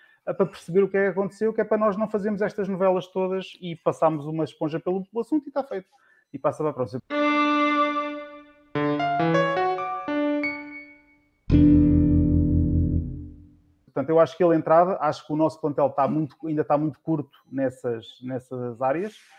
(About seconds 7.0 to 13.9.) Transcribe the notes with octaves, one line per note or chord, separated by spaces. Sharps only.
D4 D6
D3
F5
E3
C#5
F#4
D6
D4
C#7
F1 E2 D4